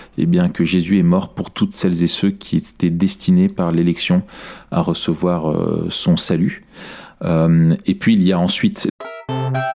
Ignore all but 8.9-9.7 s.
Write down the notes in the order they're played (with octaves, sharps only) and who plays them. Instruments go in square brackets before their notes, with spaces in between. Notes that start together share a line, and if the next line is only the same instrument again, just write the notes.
[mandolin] A#4 E5
[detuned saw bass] C3 [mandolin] A4
[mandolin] E5 G5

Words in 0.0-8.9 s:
eh bien que Jésus est mort pour toutes celles et ceux qui étaient destinés par l'élection à recevoir euh, son salut. Euh, et puis il y a ensuite